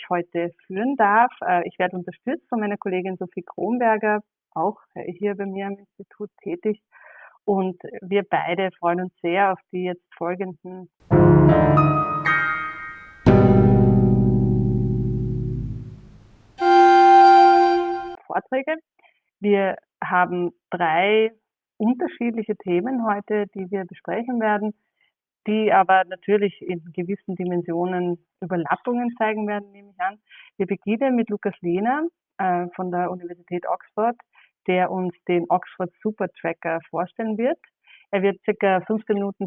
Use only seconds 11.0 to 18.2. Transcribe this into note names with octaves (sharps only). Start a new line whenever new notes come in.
G#1 D2 G#2 F3
D3 E3 D#4 E4
D#6
D#6 F6 G6 A#6 C7 C#7
G#1 B2 G3
F4 G5